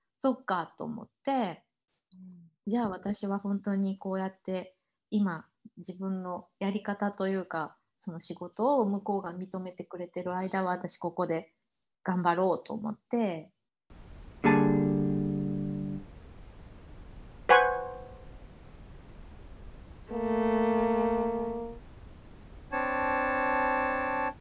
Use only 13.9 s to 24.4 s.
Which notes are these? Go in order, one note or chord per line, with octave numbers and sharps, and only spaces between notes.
D3 G3 A#3 G#4 G#5 A5
B4 C5 F#5 G#5 C#6
A3 A#3
C4 D4 C#5 A5